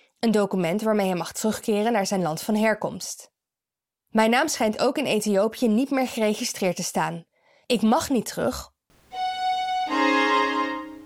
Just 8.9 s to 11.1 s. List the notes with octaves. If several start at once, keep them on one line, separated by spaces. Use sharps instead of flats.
F#5
C#4 D#4 G#4 C5 A#5 C6